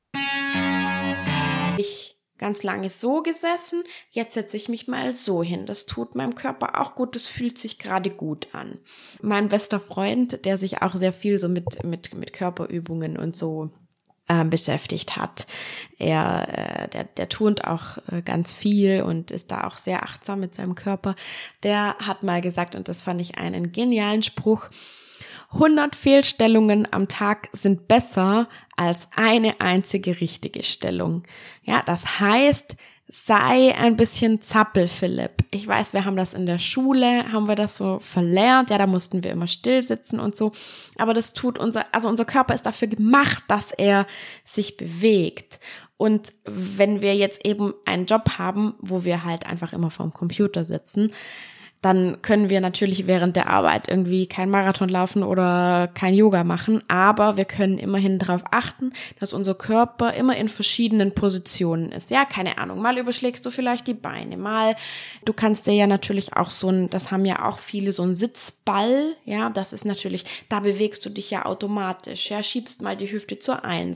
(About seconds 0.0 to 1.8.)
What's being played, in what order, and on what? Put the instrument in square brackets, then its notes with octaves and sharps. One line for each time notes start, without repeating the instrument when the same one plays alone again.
[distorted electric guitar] C#4
[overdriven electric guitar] F#2
[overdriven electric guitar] F2 [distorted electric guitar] D3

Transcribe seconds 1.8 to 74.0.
ich ganz lange so gesessen, jetzt setze ich mich mal so hin. Das tut meinem Körper auch gut, das fühlt sich gerade gut an. Mein bester Freund, der sich auch sehr viel so mit, mit, mit Körperübungen und so äh, beschäftigt hat. Er, äh, der, der turnt auch äh, ganz viel und ist da auch sehr achtsam mit seinem Körper. Der hat mal gesagt, und das fand ich einen genialen Spruch, 100 Fehlstellungen am Tag sind besser als eine einzige richtige Stellung. Ja, das heißt, sei ein bisschen zappel, Philipp. Ich weiß, wir haben das in der Schule, haben wir das so verlernt. Ja, da mussten wir immer still sitzen und so. Aber das tut unser, also unser Körper ist dafür gemacht, dass er sich bewegt. Und wenn wir jetzt eben einen Job haben, wo wir halt einfach immer vorm Computer sitzen, dann können wir natürlich während der Arbeit irgendwie kein Marathon laufen oder kein Yoga machen, aber wir können immerhin darauf achten, dass unser Körper immer in verschiedenen Positionen ist. Ja, keine Ahnung, mal überschlägst du vielleicht die Beine, mal du kannst dir ja natürlich auch so ein, das haben ja auch viele so ein Sitzball, ja, das ist natürlich, da bewegst du dich ja automatisch, ja, schiebst mal die Hüfte zur einen